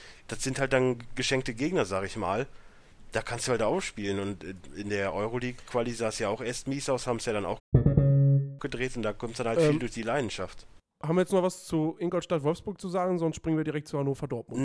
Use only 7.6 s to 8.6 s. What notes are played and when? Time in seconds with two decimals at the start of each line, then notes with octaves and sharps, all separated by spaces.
7.74 A#2
7.86 C#3
7.97 C#3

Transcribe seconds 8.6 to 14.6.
gedreht und da kommt es dann halt ähm, viel durch die Leidenschaft. Haben wir jetzt noch was zu Ingolstadt-Wolfsburg zu sagen, sonst springen wir direkt zu Hannover-Dortmund.